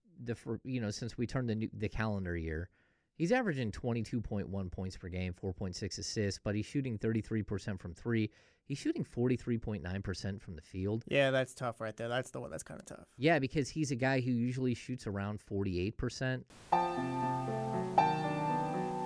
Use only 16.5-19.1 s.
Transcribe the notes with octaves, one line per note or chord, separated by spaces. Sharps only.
F3 G5 A5
C3
C3
A3
F#3
D#3 G5 A5
D4
B3
F#3